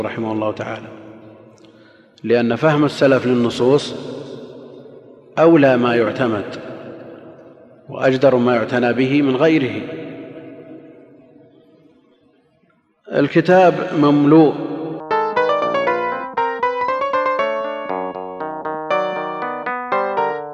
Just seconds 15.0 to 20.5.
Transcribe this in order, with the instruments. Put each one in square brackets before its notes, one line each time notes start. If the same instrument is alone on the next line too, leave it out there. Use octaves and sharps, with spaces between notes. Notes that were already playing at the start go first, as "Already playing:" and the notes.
Already playing: [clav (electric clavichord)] D#3
[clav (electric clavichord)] G#3 [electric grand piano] A4 A5
[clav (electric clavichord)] D#3 [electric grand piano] B4 B5
[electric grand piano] D5 D6
[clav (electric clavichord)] A#1 [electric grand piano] D5 D6
[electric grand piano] C#5 C#6
[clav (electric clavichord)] F4 [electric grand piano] B4 B5
[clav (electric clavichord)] C4
[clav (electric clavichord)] C4 [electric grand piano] A#4 A#5
[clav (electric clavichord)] C4 [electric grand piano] B4 B5
[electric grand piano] B5
[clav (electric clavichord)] D4 [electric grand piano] C5 C6
[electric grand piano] C#5 C#6
[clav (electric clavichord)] D4 [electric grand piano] C5 C6
[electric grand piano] C5 C6
[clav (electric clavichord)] A3 [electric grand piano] C#5 C#6
[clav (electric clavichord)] D4
F#2
F#2
D#3
D#3
[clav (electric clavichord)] F#3 [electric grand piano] D5 D6
[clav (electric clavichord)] D#3
B3
B3
[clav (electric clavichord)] G3 [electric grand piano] C5 C6
[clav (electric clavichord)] D3 [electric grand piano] A#4 A#5